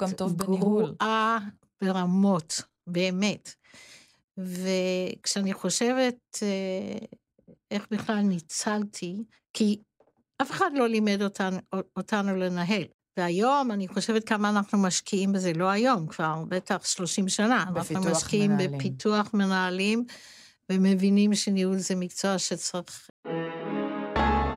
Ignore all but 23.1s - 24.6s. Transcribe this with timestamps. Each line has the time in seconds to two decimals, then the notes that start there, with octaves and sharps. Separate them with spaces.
23.26 E3
23.64 G#3 C#4 D#4
24.16 C#2 A3 B3 G#4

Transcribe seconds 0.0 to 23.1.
גם טוב בניהול. גרועה ברמות, באמת. וכשאני חושבת אה, איך בכלל ניצלתי, כי אף אחד לא לימד אותנו, אותנו לנהל. והיום אני חושבת כמה אנחנו משקיעים בזה, לא היום, כבר בטח 30 שנה. אנחנו משקיעים מנהלים. בפיתוח מנהלים, ומבינים שניהול זה מקצוע שצריך